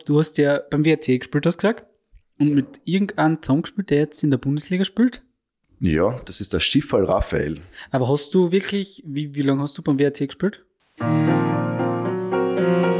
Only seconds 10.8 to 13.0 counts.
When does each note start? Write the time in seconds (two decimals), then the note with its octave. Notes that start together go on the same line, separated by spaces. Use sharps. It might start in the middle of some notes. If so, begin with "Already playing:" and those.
11.00 A#2 D#3
11.27 F3 C4 F4 A#4
11.53 A#2
11.78 F3 C4 F4 A#4
12.05 F#3
12.31 C4 F#4 A#4
12.57 F3 F#3
12.83 A#4